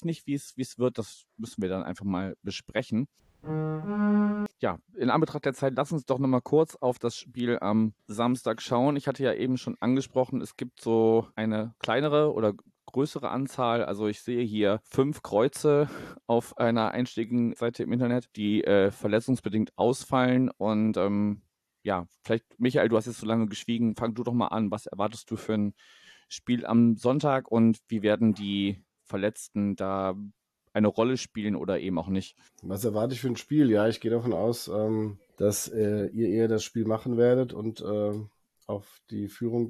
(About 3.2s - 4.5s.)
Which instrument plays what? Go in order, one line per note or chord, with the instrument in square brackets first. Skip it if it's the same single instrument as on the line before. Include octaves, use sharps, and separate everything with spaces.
[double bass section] D#3
G#3